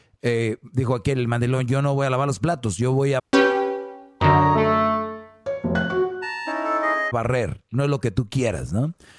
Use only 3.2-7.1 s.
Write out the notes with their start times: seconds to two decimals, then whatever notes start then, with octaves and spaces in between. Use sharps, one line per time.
3.33 C#4 G4 B4
4.21 F#2 D3 C#5 D#5 A#5
4.55 A3
5.46 C#5
5.64 F1
5.75 F#6
5.90 F#4
6.22 A5 A#5
6.46 C#4 D#4 E4
6.64 A4
6.82 G#4 D#5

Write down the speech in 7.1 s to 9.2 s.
barrer, no es lo que tú quieras, ¿no?